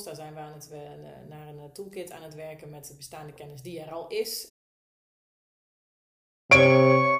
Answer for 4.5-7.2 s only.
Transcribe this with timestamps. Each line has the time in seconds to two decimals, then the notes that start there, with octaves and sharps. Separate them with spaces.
6.51 C3 C#5 C#6 D7